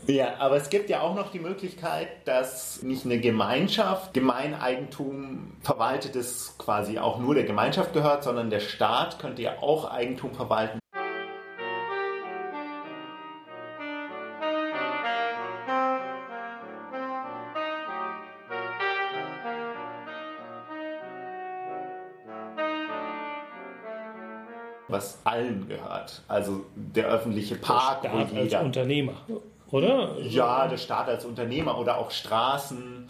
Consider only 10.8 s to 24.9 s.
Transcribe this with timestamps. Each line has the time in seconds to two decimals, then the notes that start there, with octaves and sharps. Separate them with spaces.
10.95 A2 F#3 G4
11.57 A#2 F#3 A#4
11.89 G4
12.20 A2 F#3 F#4
12.52 D4
12.83 C3 D#3 F#3 D#4
13.45 A#2 F#3 D#4
13.77 D4
14.08 A2 F#3 D4
14.40 D#4
14.71 C3 F#3 D4
15.03 A#3
15.34 A#2 F#3 A#3
15.66 C4
15.97 C3 F#3 C4
16.29 A#3
16.60 A2 F#3 D4
16.91 C4
17.22 A#2 F#3 D4
17.54 D#4
17.86 A2 F#3 G4
18.48 A#2 F#3 A#4
18.80 G4
19.12 C3 D#3 F#3
19.43 A#3
19.73 A#2 F#3 D4
20.06 D#4
20.37 A#2 F#3
20.68 D#4
21.00 C3 F#3 F#4
21.63 C3 D#3 F#3
22.25 A2 F#3
22.57 D#4
22.88 A2 F#3 D4
23.50 C3 F#3 A#3
23.82 A3
24.14 A2 F#3 A3
24.45 A#3